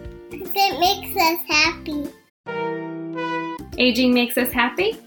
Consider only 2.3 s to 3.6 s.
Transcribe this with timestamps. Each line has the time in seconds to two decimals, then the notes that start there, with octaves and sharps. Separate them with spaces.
2.46 E3 G3 A#4
3.16 B4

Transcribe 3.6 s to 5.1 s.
Aging makes us happy?